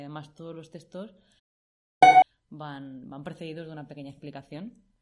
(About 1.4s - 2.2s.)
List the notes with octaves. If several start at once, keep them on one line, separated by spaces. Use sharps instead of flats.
F#5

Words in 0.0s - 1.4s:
Además, todos los textos